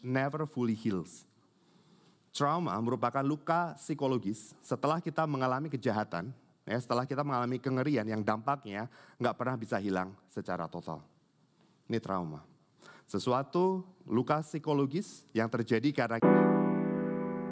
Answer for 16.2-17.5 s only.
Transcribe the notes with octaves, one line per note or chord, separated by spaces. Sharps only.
E3 G3 B3 D4 F#4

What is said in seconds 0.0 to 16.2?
never fully heals. Trauma merupakan luka psikologis setelah kita mengalami kejahatan, ya, setelah kita mengalami kengerian yang dampaknya nggak pernah bisa hilang secara total. Ini trauma. Sesuatu luka psikologis yang terjadi karena